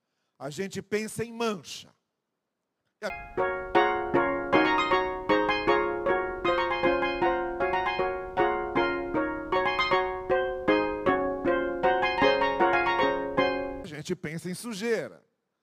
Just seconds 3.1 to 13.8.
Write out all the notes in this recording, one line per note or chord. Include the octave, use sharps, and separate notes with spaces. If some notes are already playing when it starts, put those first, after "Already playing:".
Already playing: F5 G#5
F#4 A#4 C#5
F4 G#4 C#5 F#5 A#5
C#4 F4 A#4 C#5
D#4 F#4 A#4 C#5 G#5 C6
A#5 C#6
C6 D#6
F#4 C#5 A#5 C#6
D#4 G#4 C5 A#5 C#6
G#5 C6
F4 G#4 C#5 A#5 C#6
F#4 A#4 C#5
F4 C5 C6 D#6
A#5 C#6
G#5 C6
C#4 F4 C5 G#5 C6
G#5 C6
F4 C5 F#5 A#5
F#4 C#5 F5 G#5
F#5 A#5
G#5 C6
F#4 A#4 C#5
F4 G#4 C#5 F#5 A#5
C#4 F4 A#4 G#5 C6
D#4 A#4 C#5
F#4 C#5 A#5 C#6
G#5 C6
C6 D#6
F#4 C#5 A#5 C#6
F#4 C5
D#4 G#4 C5 G#5 C6
C#4 F#4 C#5
C#4 F4 C5
F#4 C5 F#5 A#5
G#5 C6
A#5
C#4 G#4 C5 G#5 C6
A#5 C#6
F4 A#4 C#5 F#5 A#5
F5 G#5
A#5 C#6
C#4 G#4 C5 A#5 C#6
C#4 F#4 C5 G#5 C6